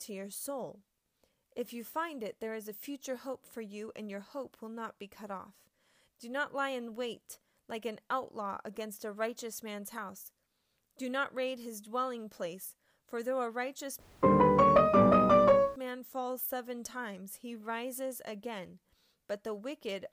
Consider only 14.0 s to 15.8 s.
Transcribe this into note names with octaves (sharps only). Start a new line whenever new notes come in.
D#2 D3 G3 A#3 C5 C6
B4 B5
C#5 C#6
D#5 D#6
B1 B2 G3 D5 D6
D#5 D#6
D5 D6
C#5 C#6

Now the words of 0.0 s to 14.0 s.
to your soul. If you find it, there is a future hope for you, and your hope will not be cut off. Do not lie in wait like an outlaw against a righteous man's house. Do not raid his dwelling place, for though a righteous